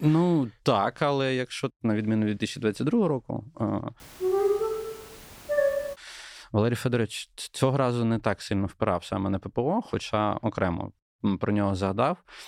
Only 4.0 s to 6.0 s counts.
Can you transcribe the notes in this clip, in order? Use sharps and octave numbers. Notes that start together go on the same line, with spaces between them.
F#4
G4
G#4
A4
D5
C#5